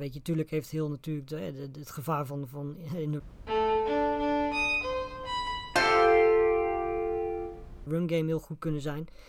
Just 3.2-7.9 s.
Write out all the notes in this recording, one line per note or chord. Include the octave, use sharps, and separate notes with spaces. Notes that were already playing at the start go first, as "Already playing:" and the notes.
A3
D4
D4
D#6
C5
B5
F4 G4 A4 C5 F5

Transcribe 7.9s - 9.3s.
run game heel goed kunnen zijn.